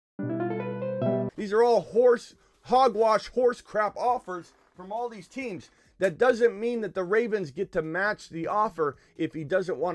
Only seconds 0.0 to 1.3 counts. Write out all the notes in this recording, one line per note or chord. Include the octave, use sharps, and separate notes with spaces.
B2 G3 D4
E4
F4
A4
B4
C5
B2 G3 E5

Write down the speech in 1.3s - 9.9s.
These are all horse, hogwash, horse crap offers from all these teams. That doesn't mean that the Ravens get to match the offer if he doesn't want